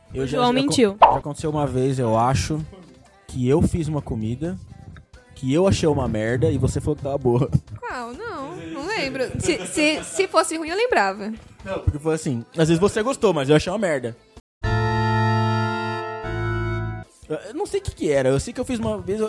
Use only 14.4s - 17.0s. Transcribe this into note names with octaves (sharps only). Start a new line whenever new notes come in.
A2 F4 A4 E5 A5 A#5
A1 E4 F4 F#5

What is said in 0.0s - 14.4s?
Eu João mentiu. Já aconteceu uma vez, eu acho, que eu fiz uma comida que eu achei uma merda e você falou que tava boa. Qual? Não, não lembro. Se, se, se fosse ruim, eu lembrava. Não, porque foi assim, às vezes você gostou, mas eu achei uma merda.